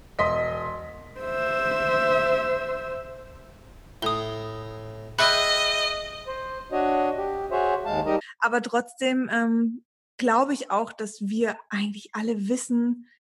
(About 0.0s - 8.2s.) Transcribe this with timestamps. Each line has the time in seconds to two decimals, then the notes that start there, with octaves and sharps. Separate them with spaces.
0.19 E1 D#5 C6 B6
1.20 C5 E5
4.02 A2 D#6 G7
5.19 G#4 D#5 E5 G5 B5 F#6 G6
6.27 C5
6.72 D4 F#4 C#5 D#5
7.17 G4
7.51 F#4 G#4 C5 C#5 E5
7.86 D#2 G#3 F5 A5
8.06 G3 D#4 G4 A#4 D#5 A#5